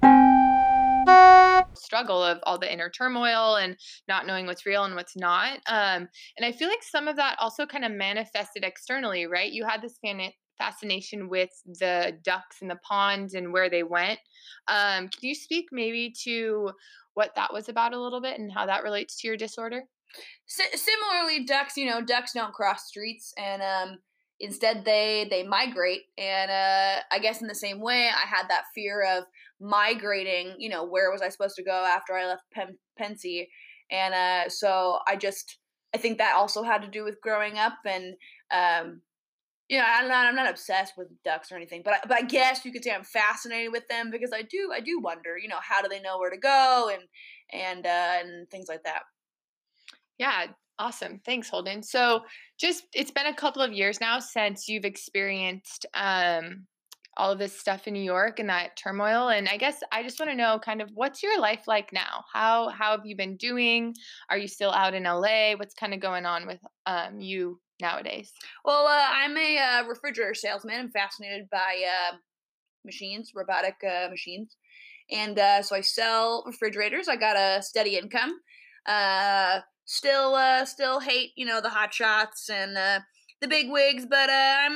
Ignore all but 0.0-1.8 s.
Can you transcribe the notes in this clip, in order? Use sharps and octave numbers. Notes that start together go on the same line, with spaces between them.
C4 G5 G#5
F#4 F#5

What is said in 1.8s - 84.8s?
struggle of all the inner turmoil and not knowing what's real and what's not. Um, and I feel like some of that also kind of manifested externally, right? You had this fan- fascination with the ducks in the pond and where they went. Um, can you speak maybe to what that was about a little bit and how that relates to your disorder? S- similarly, ducks, you know, ducks don't cross streets, and um, instead they they migrate. And uh, I guess in the same way, I had that fear of migrating. You know, where was I supposed to go after I left Pen- Pencey? And uh, so I just I think that also had to do with growing up and um, know, I'm not I'm not obsessed with ducks or anything, but I, but I guess you could say I'm fascinated with them because I do I do wonder, you know, how do they know where to go and and uh, and things like that. Yeah, awesome. Thanks, Holden. So, just it's been a couple of years now since you've experienced um, all of this stuff in New York and that turmoil. And I guess I just want to know, kind of, what's your life like now? How how have you been doing? Are you still out in LA? What's kind of going on with um, you nowadays? Well, uh, I'm a uh, refrigerator salesman. I'm fascinated by uh, machines, robotic uh, machines, and uh, so I sell refrigerators. I got a steady income. Uh, still still hate you know the hot shots and the big wigs, but I'm